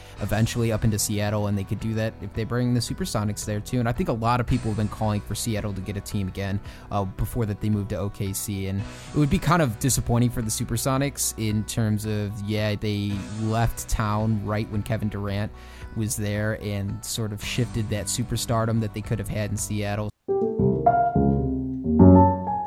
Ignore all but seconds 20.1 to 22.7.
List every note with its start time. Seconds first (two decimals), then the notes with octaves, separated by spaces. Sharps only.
20.28 G4
20.41 A3
20.59 C2
20.73 D#3
20.86 F5
21.15 C#2
21.37 C3
21.84 D#2
21.99 F#2
22.15 A5
22.47 G#5